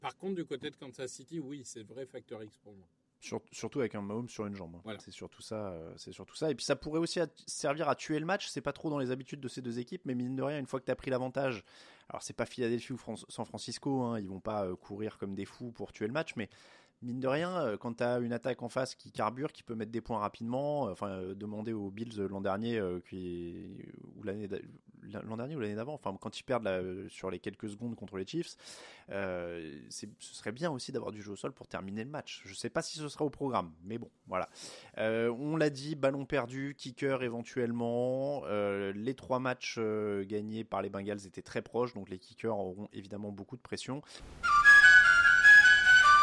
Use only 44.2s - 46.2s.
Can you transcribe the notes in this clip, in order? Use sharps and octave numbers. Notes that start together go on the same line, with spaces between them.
F6
D6
G#6
F#6
F6
G#6
F#6
G#6
F#6
F#6
D6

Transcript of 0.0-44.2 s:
Par contre, du côté de Kansas City, oui, c'est vrai facteur X pour moi. Sur- surtout avec un Mahomes sur une jambe. hein. Voilà. C'est surtout ça. euh, c'est surtout ça. Et puis ça pourrait aussi at- servir à tuer le match. C'est pas trop dans les habitudes de ces deux équipes, mais mine de rien, une fois que t'as pris l'avantage, alors c'est pas Philadelphie ou San Francisco, hein, ils vont pas euh, courir comme des fous pour tuer le match, mais mine de rien, euh, quand t'as une attaque en face qui carbure, qui peut mettre des points rapidement, euh, enfin euh, demander aux Bills l'an dernier, ou l'année l'an dernier ou l'année d'avant, enfin quand ils perdent sur les quelques secondes contre les Chiefs, ce serait bien aussi d'avoir du jeu au sol pour terminer le match. Je sais pas si ce sera au programme, mais bon, voilà. On l'a dit, ballon perdu, kicker éventuellement. Les trois matchs gagnés par les Bengals étaient très proches, donc les kickers auront évidemment beaucoup de pression.